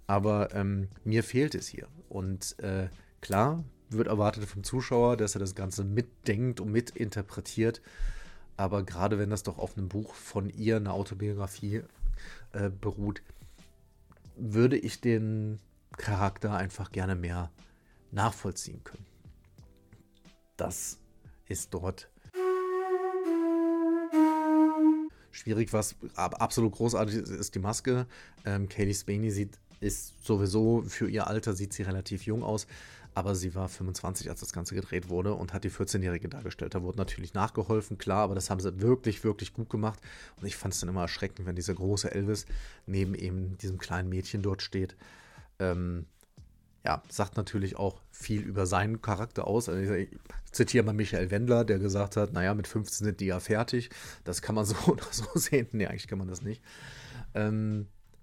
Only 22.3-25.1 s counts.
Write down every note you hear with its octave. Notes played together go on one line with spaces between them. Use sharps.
F#4
E4
D#4